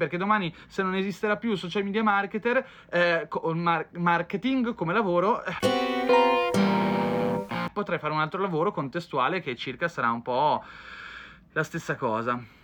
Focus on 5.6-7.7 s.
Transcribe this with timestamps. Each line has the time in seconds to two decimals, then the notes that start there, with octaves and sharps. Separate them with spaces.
5.63 B3 C4 F#4 G4
6.09 F4 B4 A#5
6.54 E2 A#2 G3 A#4
7.51 A#2 D#3 F3